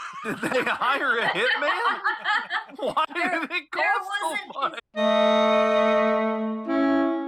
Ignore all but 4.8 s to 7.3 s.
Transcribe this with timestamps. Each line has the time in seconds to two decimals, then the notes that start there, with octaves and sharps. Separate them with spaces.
4.97 A3 D#5
6.67 C#4 E4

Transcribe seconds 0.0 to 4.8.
Did they hire a hitman? Why There- did it There cost wasn't so much?